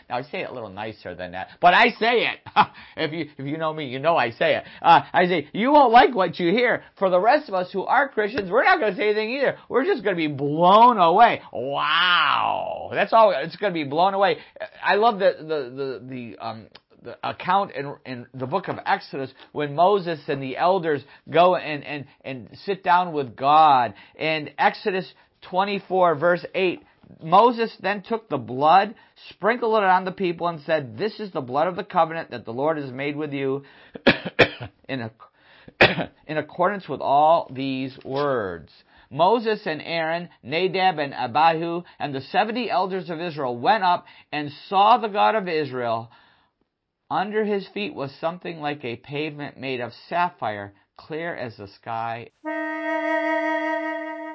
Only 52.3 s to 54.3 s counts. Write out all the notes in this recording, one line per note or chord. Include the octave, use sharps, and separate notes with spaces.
D#4 E5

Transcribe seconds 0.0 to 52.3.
Now I say it a little nicer than that, but I say it. if you, if you know me, you know I say it. Uh, I say, you won't like what you hear. For the rest of us who are Christians, we're not going to say anything either. We're just going to be blown away. Wow. That's all, it's going to be blown away. I love the, the, the, the, um, the account in, in the book of Exodus when Moses and the elders go and, and, and sit down with God. In Exodus 24 verse 8, Moses then took the blood, sprinkled it on the people and said, this is the blood of the covenant that the Lord has made with you in, a, in accordance with all these words. Moses and Aaron, Nadab and Abihu, and the seventy elders of Israel went up and saw the God of Israel under his feet was something like a pavement made of sapphire, clear as the sky